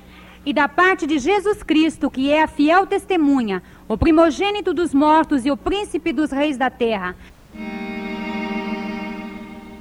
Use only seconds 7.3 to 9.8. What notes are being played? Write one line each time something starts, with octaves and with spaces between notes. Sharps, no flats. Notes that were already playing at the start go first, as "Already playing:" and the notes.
G3 A3 A#3 D#4 G4